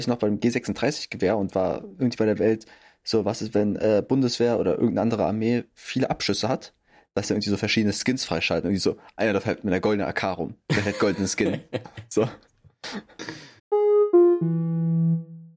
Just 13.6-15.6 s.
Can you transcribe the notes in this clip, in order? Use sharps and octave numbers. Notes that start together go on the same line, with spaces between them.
G#4
F4
E3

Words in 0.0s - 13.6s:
ich noch beim G36-Gewehr und war irgendwie bei der Welt so, was ist, wenn äh, Bundeswehr oder irgendeine andere Armee viele Abschüsse hat, dass er irgendwie so verschiedene Skins freischalten. Irgendwie so, einer läuft halt mit einer goldenen AK rum, der hat goldenen Skin. so.